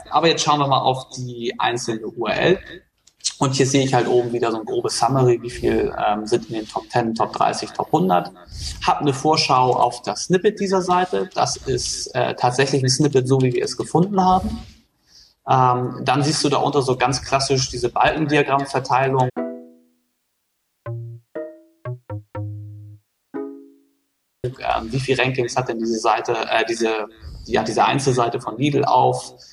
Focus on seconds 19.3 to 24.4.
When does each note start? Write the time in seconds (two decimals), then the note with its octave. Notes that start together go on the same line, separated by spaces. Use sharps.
19.37 B3 E4 G4 B4 E5
20.86 A#2
21.35 E4 A#4 D#5
21.85 B2
22.10 G#2
22.35 G#2
23.34 C#4 E4 G#4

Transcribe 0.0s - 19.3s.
Aber jetzt schauen wir mal auf die einzelne URL. Und hier sehe ich halt oben wieder so ein grobes Summary, wie viel ähm, sind in den Top 10, Top 30, Top 100. Hab eine Vorschau auf das Snippet dieser Seite. Das ist äh, tatsächlich ein Snippet, so wie wir es gefunden haben. Ähm, dann siehst du da unter so ganz klassisch diese Balkendiagrammverteilung.